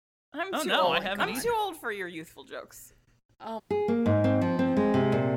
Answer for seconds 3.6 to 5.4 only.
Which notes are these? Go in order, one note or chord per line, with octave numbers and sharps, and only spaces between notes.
G#4
A#3
G#2
C4
F3
C4
G#3
C3
A#2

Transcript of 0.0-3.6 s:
I'm Oh, too no, I old. haven't I'm either. too old for your youthful jokes. Oh